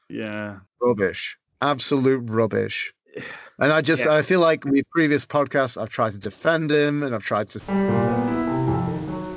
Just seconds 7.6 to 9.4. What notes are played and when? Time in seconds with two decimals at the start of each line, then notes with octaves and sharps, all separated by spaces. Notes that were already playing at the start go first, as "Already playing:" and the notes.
7.68 G3
7.88 A#2
8.08 B3
8.28 E4
8.47 C3
8.68 F2
8.87 D#3
9.07 F#3